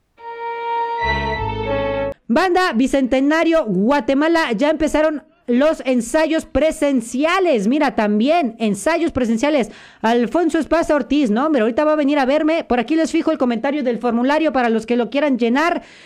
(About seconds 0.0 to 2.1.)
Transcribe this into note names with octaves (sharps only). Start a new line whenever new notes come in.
A#4 A#5
C#2 A3 B6
G#1 A4
C#4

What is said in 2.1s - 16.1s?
Banda Bicentenario Guatemala ya empezaron los ensayos presenciales. Mira, también ensayos presenciales. Alfonso Esparza Ortiz, no, hombre, ahorita va a venir a verme. Por aquí les fijo el comentario del formulario para los que lo quieran llenar.